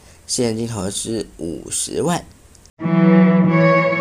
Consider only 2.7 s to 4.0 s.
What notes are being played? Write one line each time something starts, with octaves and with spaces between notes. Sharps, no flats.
E3 F#3
E3 C#5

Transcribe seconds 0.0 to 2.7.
现金投资五十万，